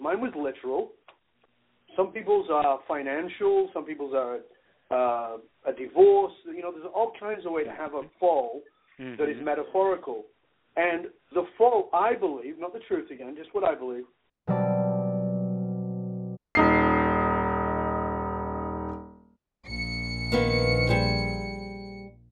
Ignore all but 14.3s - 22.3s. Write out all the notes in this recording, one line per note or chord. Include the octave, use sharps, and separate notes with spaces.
B2 F#3 G3 C4 D5 A5
D#1 D#4 C7
A#1 C#7
D#3 A#3 B3
G3 G#4 C5